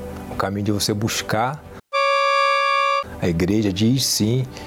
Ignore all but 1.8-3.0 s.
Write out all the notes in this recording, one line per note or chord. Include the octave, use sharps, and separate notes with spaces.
C#5 D6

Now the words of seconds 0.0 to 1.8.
o caminho de você buscar